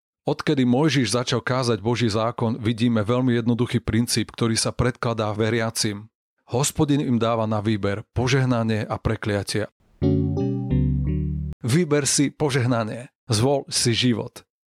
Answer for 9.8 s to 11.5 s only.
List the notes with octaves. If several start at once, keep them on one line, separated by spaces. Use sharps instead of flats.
F#2 D3 A3 C#4 F#4
B2 G3 C#4 G4
C#2 C#3 F#3 B3
D2 D3 F#3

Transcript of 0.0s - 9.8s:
Odkedy Mojžiš začal kázať Boží zákon, vidíme veľmi jednoduchý princíp, ktorý sa predkladá veriacim. Hospodin im dáva na výber požehnanie a prekliatie.